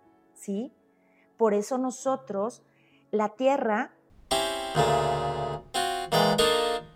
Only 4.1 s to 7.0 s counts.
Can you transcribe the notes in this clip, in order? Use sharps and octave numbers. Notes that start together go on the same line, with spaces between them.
C4 C#4 E4 G4
D2 A#2 C#3 A3
C4 F4 F#4
A#2 E3 G#3 D5 G5
A#3 D4 D#4 F4 A4 A#4